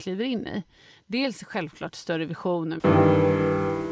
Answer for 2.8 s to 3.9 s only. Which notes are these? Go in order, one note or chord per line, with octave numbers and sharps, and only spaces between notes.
G2 D#3 E3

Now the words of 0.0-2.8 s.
kliver in i. Dels självklart större visionen,